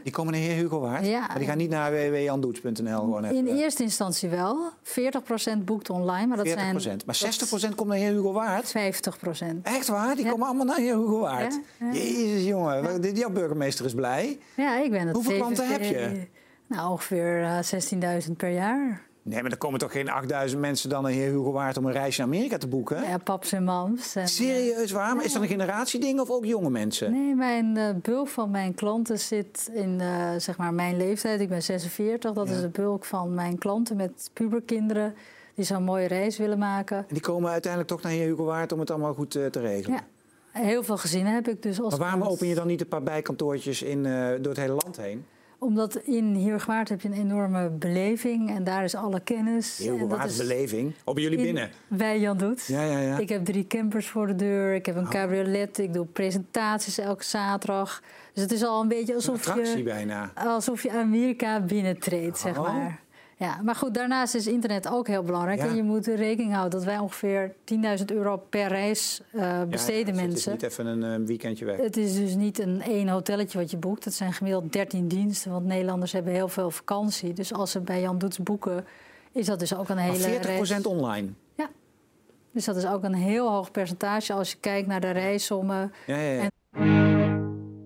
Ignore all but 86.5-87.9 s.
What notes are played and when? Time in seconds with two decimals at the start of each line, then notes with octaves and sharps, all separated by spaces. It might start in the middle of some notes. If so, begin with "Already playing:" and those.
86.75 G#2 D#3 G#3